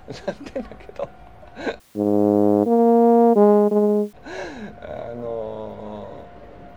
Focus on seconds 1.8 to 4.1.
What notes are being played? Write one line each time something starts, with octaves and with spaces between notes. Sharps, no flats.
G#2
A#3
G#3
G#3